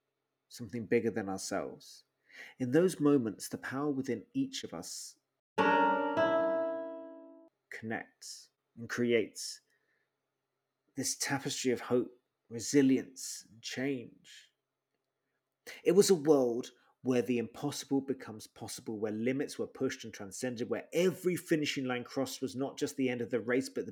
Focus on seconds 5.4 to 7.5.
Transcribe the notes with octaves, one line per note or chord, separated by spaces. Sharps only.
C#4 D4 A#4
E4